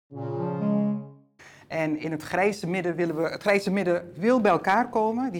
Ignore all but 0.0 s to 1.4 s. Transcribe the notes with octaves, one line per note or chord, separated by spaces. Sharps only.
A#2 C#3
F3
G#3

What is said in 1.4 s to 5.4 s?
En in het grijze midden willen we, het grijze midden wil bij elkaar komen, die